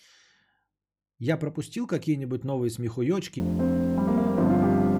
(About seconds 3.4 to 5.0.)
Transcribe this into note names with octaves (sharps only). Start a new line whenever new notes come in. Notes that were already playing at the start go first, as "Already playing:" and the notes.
Already playing: F1 F2 F3 D4
C4
G3
A#3
A#3
A#3
G1 G2 F3 C4
F4
G4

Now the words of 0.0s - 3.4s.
Я пропустил какие-нибудь новые смехуёчки